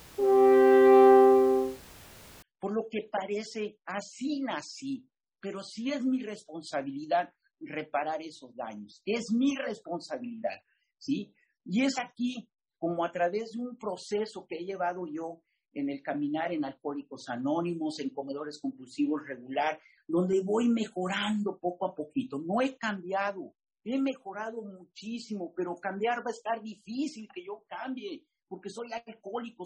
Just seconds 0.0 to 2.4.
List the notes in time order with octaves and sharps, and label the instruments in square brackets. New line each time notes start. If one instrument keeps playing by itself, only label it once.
[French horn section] C4 G4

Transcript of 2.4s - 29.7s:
por lo que parece así nací, pero sí es mi responsabilidad reparar esos daños, es mi responsabilidad, ¿sí? Y es aquí como a través de un proceso que he llevado yo en el caminar en Alcohólicos Anónimos, en Comedores Compulsivos Regular, donde voy mejorando poco a poquito. No he cambiado, he mejorado muchísimo, pero cambiar va a estar difícil que yo cambie, porque soy alcohólico,